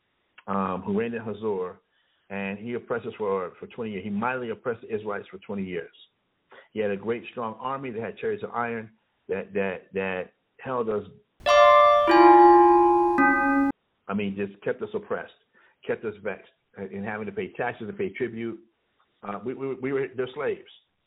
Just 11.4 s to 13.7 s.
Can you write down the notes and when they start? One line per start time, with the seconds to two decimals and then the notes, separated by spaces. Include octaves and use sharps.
11.46 D5 F5 C6 D6
12.08 E4 F4 G#5
13.18 C#4